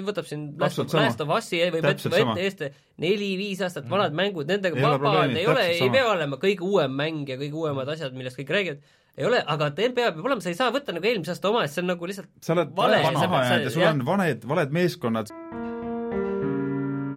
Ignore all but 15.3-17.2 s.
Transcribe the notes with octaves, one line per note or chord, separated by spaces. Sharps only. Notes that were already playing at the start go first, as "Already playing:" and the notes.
Already playing: E4
A#3
A#3
G3
C#3